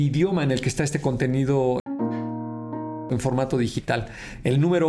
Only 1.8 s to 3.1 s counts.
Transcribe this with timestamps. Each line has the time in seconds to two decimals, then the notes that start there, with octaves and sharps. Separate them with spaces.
1.86 C#4
1.99 A#2 A#3 D#4
2.73 D#4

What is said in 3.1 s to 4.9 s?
en formato digital. El número